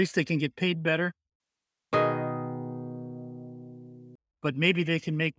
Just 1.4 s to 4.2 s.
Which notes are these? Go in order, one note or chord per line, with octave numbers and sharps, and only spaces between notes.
B2 D#3 G#4 D#5